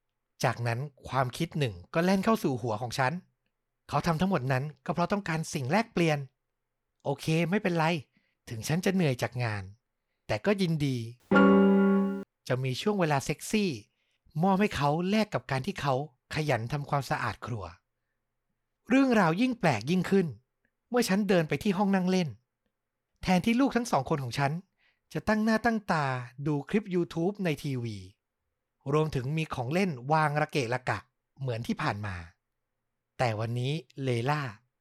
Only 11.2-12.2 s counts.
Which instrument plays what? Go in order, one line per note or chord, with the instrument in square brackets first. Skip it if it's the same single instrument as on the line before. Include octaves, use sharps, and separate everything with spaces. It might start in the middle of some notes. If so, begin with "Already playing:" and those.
[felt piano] G3 C#4 B4 C#5 C#6 F6